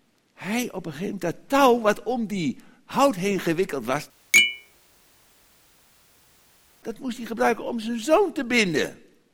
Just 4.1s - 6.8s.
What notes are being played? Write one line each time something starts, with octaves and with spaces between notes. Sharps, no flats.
C#7 D7 F#7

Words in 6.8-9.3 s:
dat moest hij gebruiken om zijn zoon te binden.